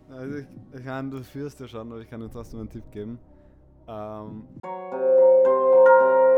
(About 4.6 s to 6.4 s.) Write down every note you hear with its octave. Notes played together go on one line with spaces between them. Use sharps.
F#3 C#5
C3
F#3
C3 C5
F#3
A#4
C3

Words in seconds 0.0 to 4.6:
Also ich, ich kann, du führst ja schon, aber ich kann dir trotzdem einen Tipp geben. ähm,